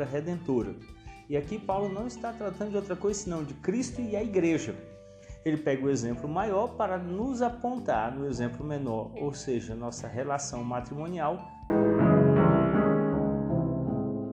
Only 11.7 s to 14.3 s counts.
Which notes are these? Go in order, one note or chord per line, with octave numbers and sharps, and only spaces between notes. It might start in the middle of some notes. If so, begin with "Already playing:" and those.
Already playing: A1 A2 E3 G#3 D#4
F#2 C#3 E3 G#3
C2 C3 E3
D#3 G#3 C#4
C#2 C#3 G#3 D#4
C#2 C3 E3 C4 E4
A2 G#3 C4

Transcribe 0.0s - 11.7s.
redentora. E aqui Paulo não está tratando de outra coisa senão de Cristo e a igreja. Ele pega o exemplo maior para nos apontar no exemplo menor, ou seja, nossa relação matrimonial